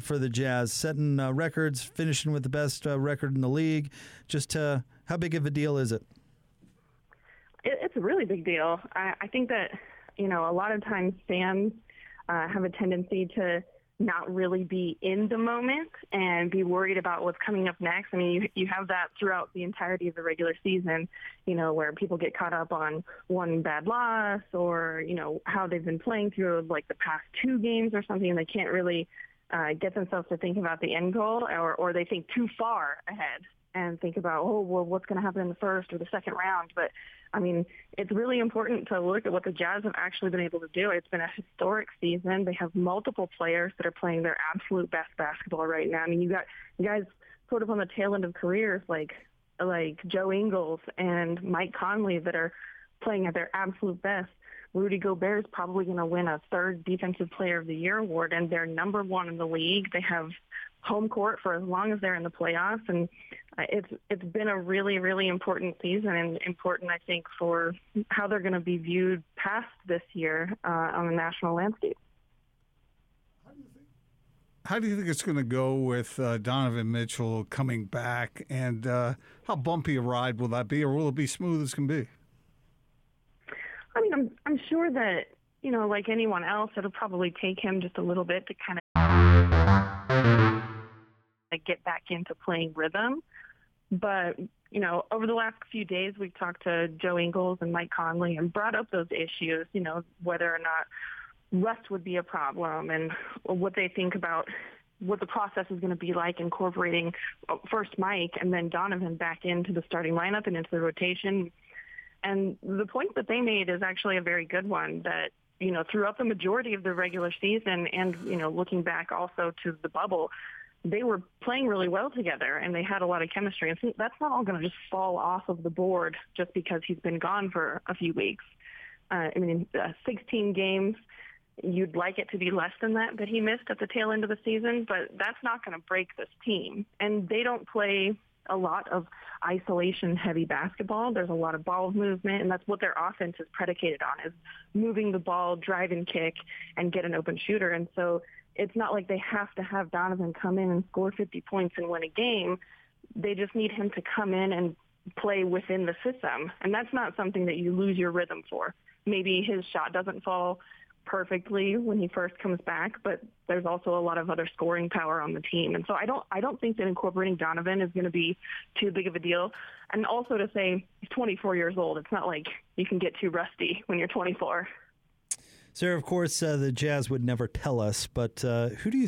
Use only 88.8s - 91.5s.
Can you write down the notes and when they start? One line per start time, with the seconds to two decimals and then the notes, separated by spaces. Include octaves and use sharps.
88.95 E2
89.09 F2
89.52 E2
89.67 G2
90.10 C3
90.24 A#2
90.38 A2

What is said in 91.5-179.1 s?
of get back into playing rhythm. But you know, over the last few days, we've talked to Joe Ingles and Mike Conley and brought up those issues. You know, whether or not rust would be a problem and what they think about what the process is going to be like incorporating uh, first Mike and then Donovan back into the starting lineup and into the rotation. And the point that they made is actually a very good one that, you know, throughout the majority of the regular season and, you know, looking back also to the bubble, they were playing really well together and they had a lot of chemistry. And that's not all going to just fall off of the board just because he's been gone for a few weeks. Uh, I mean, uh, 16 games, You'd like it to be less than that that he missed at the tail end of the season, but that's not going to break this team. And they don't play a lot of isolation heavy basketball. There's a lot of ball movement, and that's what their offense is predicated on is moving the ball, drive and kick, and get an open shooter. And so it's not like they have to have Donovan come in and score 50 points and win a game. They just need him to come in and play within the system. And that's not something that you lose your rhythm for. Maybe his shot doesn't fall perfectly when he first comes back, but there's also a lot of other scoring power on the team. And so I don't I don't think that incorporating Donovan is going to be too big of a deal. And also to say he's 24 years old, it's not like you can get too rusty when you're 24. Sarah, of course, uh, the Jazz would never tell us, but uh, who do you